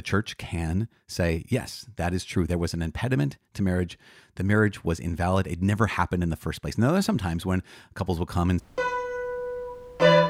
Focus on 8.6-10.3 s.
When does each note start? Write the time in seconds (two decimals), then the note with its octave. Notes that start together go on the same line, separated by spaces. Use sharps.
8.78 B4
10.00 E3 B4 D5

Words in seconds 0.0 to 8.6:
church can say, yes, that is true. There was an impediment to marriage. The marriage was invalid. It never happened in the first place. Now, there's sometimes when couples will come and